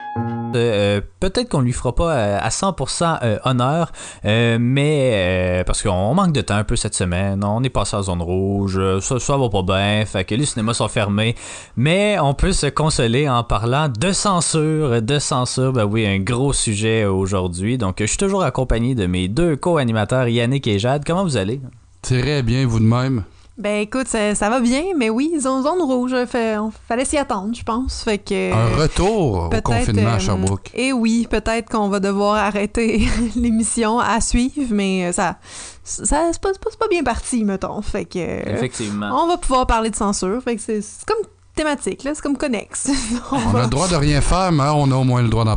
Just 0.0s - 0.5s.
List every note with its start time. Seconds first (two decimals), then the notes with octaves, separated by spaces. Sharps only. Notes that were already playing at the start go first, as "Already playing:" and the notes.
Already playing: G#5
0.16 A#2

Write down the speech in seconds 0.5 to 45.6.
Euh, Peut-être qu'on lui fera pas euh, à 100% euh, honneur, euh, mais euh, parce qu'on manque de temps un peu cette semaine. On est passé en zone rouge, euh, ça, ça va pas bien, fait que les cinémas sont fermés. Mais on peut se consoler en parlant de censure, de censure. Ben oui, un gros sujet aujourd'hui. Donc je suis toujours accompagné de mes deux co-animateurs Yannick et Jade. Comment vous allez? Très bien, vous de même. Ben écoute, ça, ça va bien, mais oui, zone, zone rouge, fait, on fallait s'y attendre, je pense. Fait que. Un retour au confinement à euh, Sherbrooke. Et oui, peut-être qu'on va devoir arrêter l'émission à suivre, mais ça, ça c'est pas, pas, bien parti, mettons. Fait que. Effectivement. On va pouvoir parler de censure. Fait que c'est c'est comme thématique, là, c'est comme connexe. On a le droit de rien faire, mais on a au moins le droit d'en